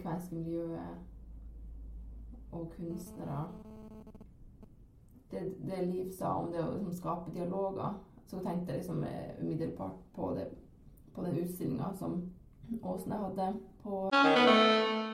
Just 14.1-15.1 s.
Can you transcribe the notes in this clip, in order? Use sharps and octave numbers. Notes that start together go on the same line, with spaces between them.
C#4
D#3
B3
A3